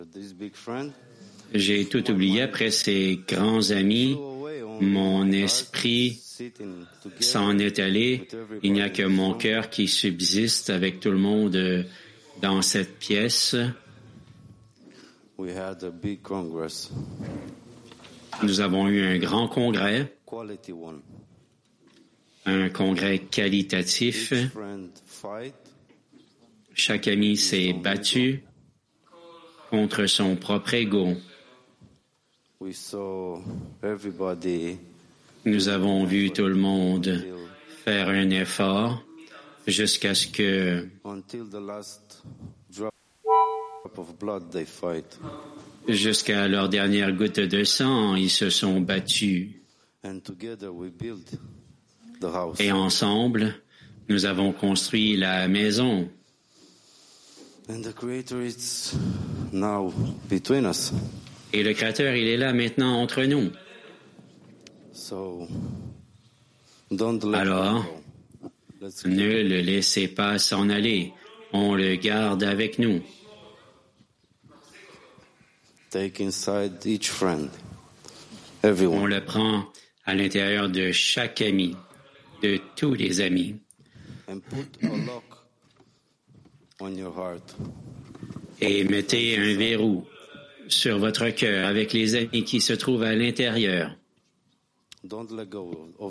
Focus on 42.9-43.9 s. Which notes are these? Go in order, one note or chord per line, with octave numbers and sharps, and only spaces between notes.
A4 G5 B5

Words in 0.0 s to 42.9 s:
J'ai tout oublié après ces grands amis. Mon esprit s'en est allé. Il n'y a que mon cœur qui subsiste avec tout le monde dans cette pièce. Nous avons eu un grand congrès, un congrès qualitatif. Chaque ami s'est battu contre son propre ego. Nous avons vu tout le monde faire un effort jusqu'à ce que,